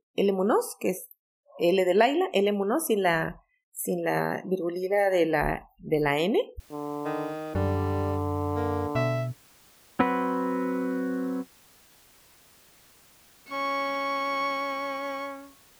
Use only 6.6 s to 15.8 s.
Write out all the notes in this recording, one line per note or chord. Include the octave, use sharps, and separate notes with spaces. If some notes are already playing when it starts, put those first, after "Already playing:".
D3
D#3
F#2 D3 G3
A#3
B2 E5
F#3 C4 F#4 B4
C#4 C#6